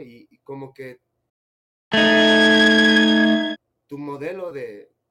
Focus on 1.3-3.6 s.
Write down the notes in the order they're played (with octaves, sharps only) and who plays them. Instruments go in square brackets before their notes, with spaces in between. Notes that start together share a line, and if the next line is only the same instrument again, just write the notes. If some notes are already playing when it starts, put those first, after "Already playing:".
[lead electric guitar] A3 D#4 [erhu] G#6